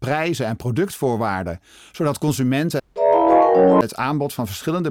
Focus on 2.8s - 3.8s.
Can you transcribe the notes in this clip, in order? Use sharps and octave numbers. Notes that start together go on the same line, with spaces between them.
G#4 B4 D5 E5 A#5
E4 F5 A5 B5
F#4 B4 D#5 F5 G#5 C#6
F#4 A#4 F#5 G5
F#3 C#4 C#5
E4 A4 D#5 A5 B5 C6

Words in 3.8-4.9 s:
het aanbod van verschillende